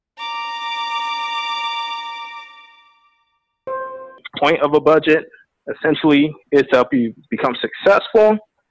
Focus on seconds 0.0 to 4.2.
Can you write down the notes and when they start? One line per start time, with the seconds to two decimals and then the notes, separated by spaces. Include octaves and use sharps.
0.18 A#5 D6
3.67 C5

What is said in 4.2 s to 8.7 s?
point of a budget essentially is to help you become successful,